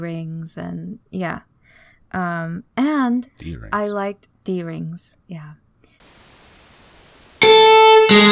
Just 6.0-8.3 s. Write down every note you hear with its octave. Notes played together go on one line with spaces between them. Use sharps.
A4
G#3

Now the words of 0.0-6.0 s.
rings, and yeah. Um, and D rings. I liked D rings, yeah.